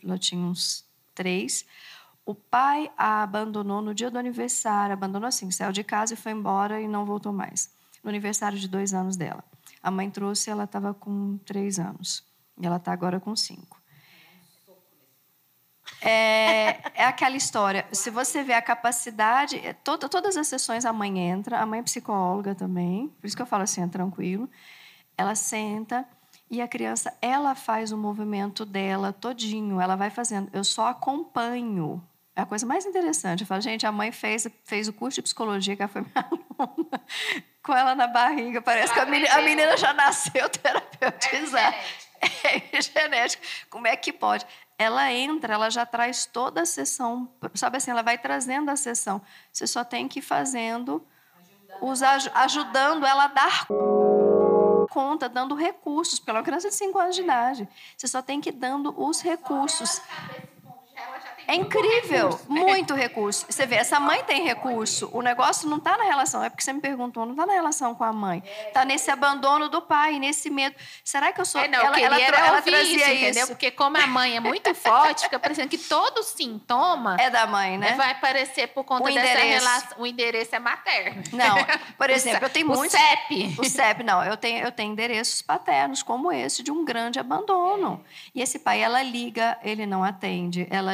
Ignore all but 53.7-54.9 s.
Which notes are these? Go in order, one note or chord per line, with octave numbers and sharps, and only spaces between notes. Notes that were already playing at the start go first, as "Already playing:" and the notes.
Already playing: G#2 F#3
B3
D#3
F#2
G#3
F#2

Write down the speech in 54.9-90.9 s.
conta, dando recursos, porque ela é uma criança de 5 anos de idade. Você só tem que ir dando os recursos. É incrível, recurso. muito recurso. Você vê, essa mãe tem recurso. O negócio não está na relação, é porque você me perguntou, não está na relação com a mãe. Está nesse abandono do pai, nesse medo. Será que eu sou. É, não, ela, ela, ela, ela trazia isso, entendeu? Porque como a mãe é muito forte, fica parecendo que todo sintoma é da mãe, né? Vai aparecer por conta o dessa relação. O endereço é materno. Não, por exemplo, eu tenho o muitos. O CEP. O CEP, não. Eu tenho, eu tenho endereços paternos como esse de um grande abandono. E esse pai, ela liga, ele não atende, ela